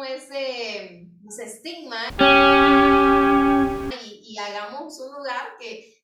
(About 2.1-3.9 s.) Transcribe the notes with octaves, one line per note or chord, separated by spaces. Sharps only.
C#4 G4